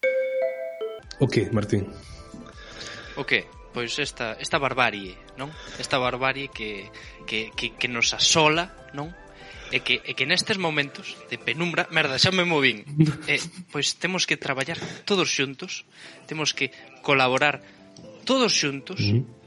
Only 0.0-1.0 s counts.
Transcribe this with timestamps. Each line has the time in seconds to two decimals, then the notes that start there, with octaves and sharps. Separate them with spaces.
0.03 C5 C#7
0.42 E5
0.81 A4